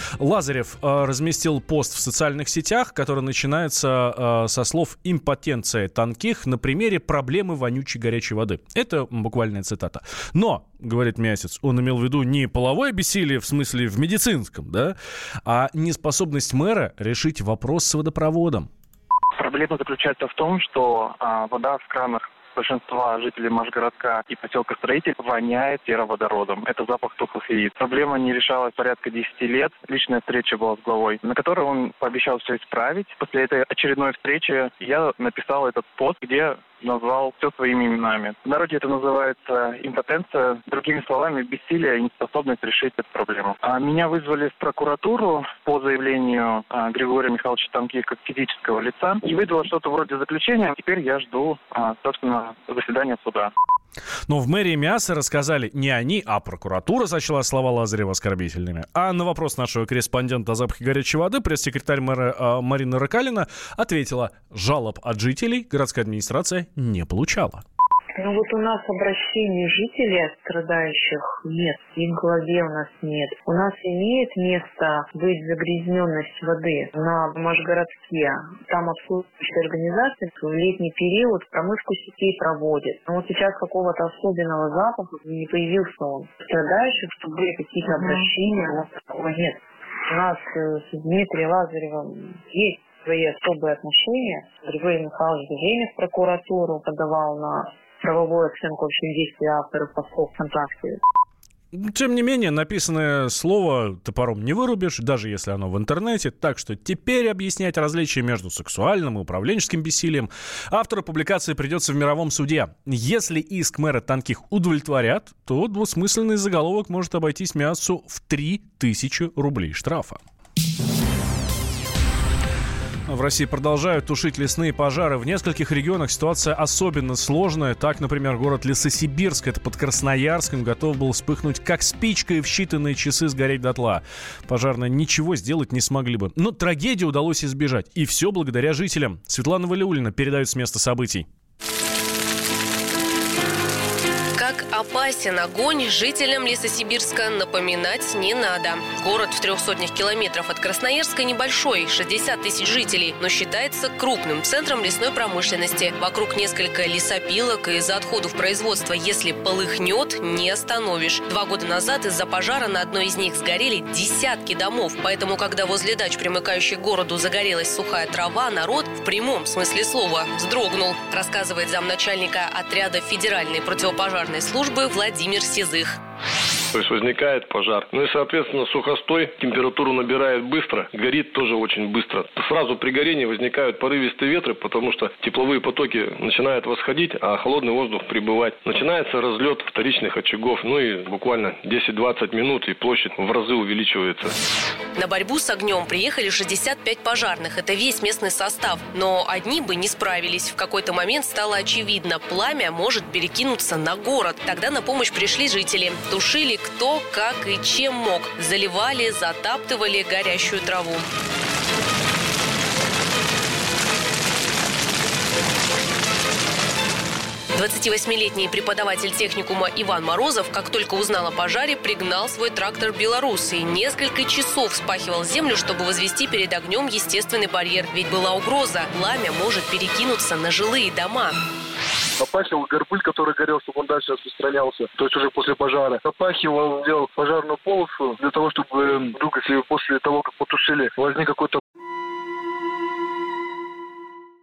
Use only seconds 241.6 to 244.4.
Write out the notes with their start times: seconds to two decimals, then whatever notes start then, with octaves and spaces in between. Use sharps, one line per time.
241.78 F4 B5